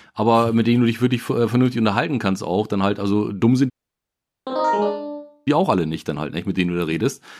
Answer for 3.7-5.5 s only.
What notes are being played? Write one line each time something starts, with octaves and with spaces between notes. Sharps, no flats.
C4
D#4
A#4
G#3
D4